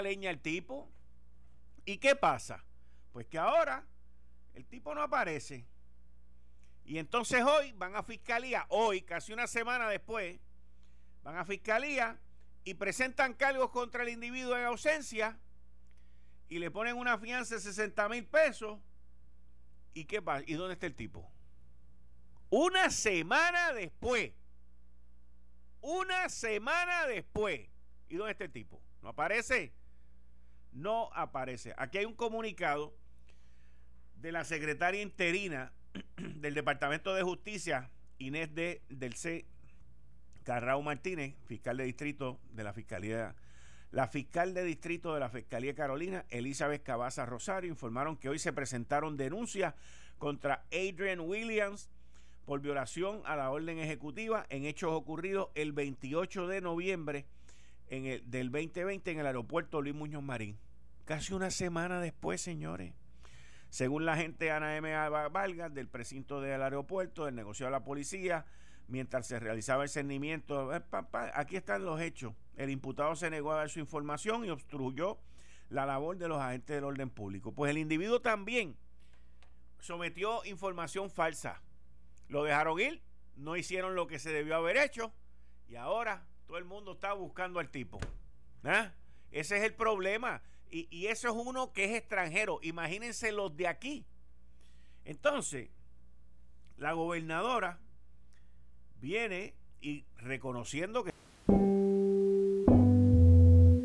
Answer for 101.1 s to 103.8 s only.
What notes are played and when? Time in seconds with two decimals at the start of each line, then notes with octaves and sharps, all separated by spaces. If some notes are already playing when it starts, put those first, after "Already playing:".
101.49 G3
102.68 G2 B3
103.13 F2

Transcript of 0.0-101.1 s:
leña al tipo. ¿Y qué pasa? Pues que ahora el tipo no aparece. Y entonces hoy van a fiscalía, hoy, casi una semana después, van a fiscalía y presentan cargos contra el individuo en ausencia y le ponen una fianza de 60 mil pesos. ¿Y qué pasa? ¿Y dónde está el tipo? Una semana después. Una semana después. ¿Y dónde está el tipo? ¿No aparece? No aparece. Aquí hay un comunicado de la secretaria interina del Departamento de Justicia, Inés de, del C. Carrao Martínez, fiscal de distrito de la Fiscalía. La fiscal de distrito de la Fiscalía Carolina, Elizabeth Cabaza Rosario, informaron que hoy se presentaron denuncias contra Adrian Williams por violación a la orden ejecutiva en hechos ocurridos el 28 de noviembre del 2020 en el aeropuerto Luis Muñoz Marín. Casi una semana después, señores. Según la gente Ana M. Vargas del precinto del aeropuerto, del negocio de la policía, mientras se realizaba el cernimiento, eh, aquí están los hechos. El imputado se negó a dar su información y obstruyó la labor de los agentes del orden público. Pues el individuo también sometió información falsa. Lo dejaron ir, no hicieron lo que se debió haber hecho y ahora todo el mundo está buscando al tipo. ¿Ah? Ese es el problema. Y, eso es uno que es extranjero. Imagínense los de aquí. Entonces, la gobernadora viene y reconociendo que